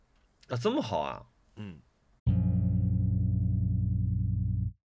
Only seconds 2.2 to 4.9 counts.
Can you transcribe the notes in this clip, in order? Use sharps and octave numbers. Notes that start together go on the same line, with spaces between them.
A#1 F#2 F3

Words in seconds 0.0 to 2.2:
啊，这么好啊！嗯。